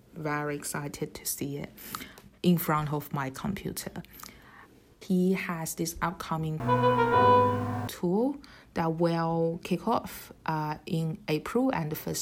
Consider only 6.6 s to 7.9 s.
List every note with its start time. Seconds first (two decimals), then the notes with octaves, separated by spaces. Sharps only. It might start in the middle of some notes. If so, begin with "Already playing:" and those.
Already playing: B1 B2 A#3
6.68 B4
6.82 B4
6.98 A#4
7.12 G#1 G#2 G3 B3 B4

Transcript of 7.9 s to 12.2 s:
tour that will kick off uh, in April, and the first